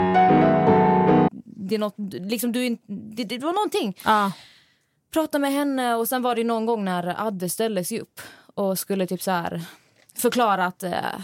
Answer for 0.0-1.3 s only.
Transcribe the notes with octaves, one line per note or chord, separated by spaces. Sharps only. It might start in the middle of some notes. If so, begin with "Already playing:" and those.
Already playing: F#2 G#5
F#5
D#3 G#3 B3
E5
F#2 A4
D#3 G#3 B3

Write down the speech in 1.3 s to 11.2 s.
Det är något, liksom du, inte- det, det var någonting. Ja. Prata med henne och sen var det någon gång när Adde ställde sig upp och skulle typ så här förklara att eh,